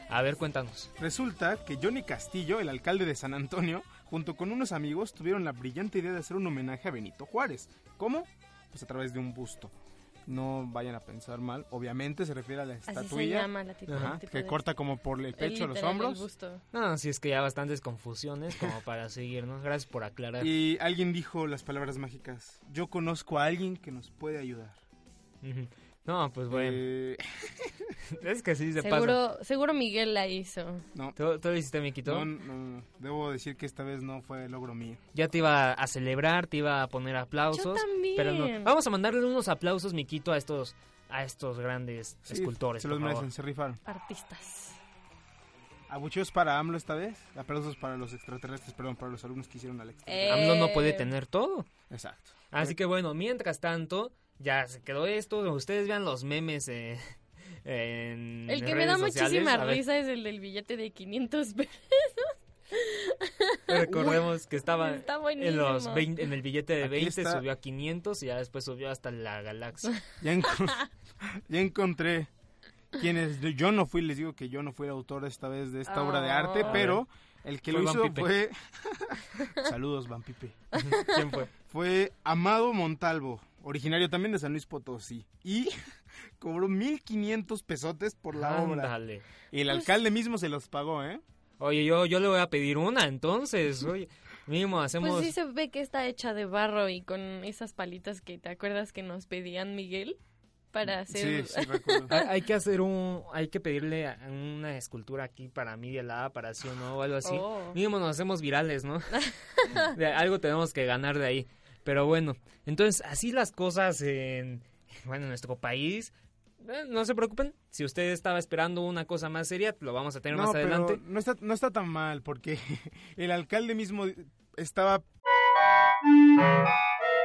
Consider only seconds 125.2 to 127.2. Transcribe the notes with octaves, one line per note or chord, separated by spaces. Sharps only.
B4 C#5 A#5 B5
D#5 F#5 G5 B5 C#6
D4 A5
C#3 E3 F#3
F#5 G#5 A5 B5 D6 D#6
A#4 B4 E5 F5